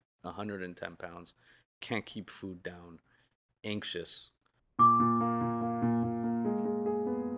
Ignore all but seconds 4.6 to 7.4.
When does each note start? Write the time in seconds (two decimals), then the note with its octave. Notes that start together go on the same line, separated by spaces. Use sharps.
4.79 A#2 D6
5.00 A#2
5.21 A#3
5.41 A#2
5.61 A#3
5.82 A#2
6.03 A#2
6.24 A#3
6.45 G#3
6.65 G#3
6.86 G#4
7.06 B3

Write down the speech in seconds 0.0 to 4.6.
110 pounds. Can't keep food down. Anxious.